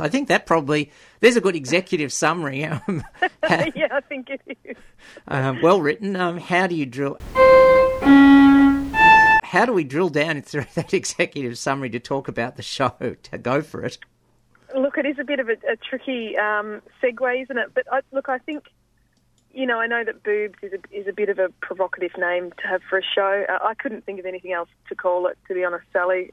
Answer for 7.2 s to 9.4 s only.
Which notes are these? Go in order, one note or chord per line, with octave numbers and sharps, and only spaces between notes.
C5
C#4
A5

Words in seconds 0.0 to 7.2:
I think that probably, there's a good executive summary. Um, yeah, I think it is. um, well written. Um, how do you drill?